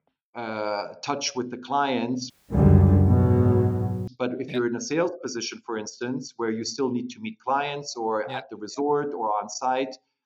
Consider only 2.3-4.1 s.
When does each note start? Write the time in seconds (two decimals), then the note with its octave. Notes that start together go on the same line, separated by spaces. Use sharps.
2.54 C#2 F#2 D3 G3
3.06 G#2 B2 F#3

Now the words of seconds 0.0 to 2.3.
uh, touch with the clients.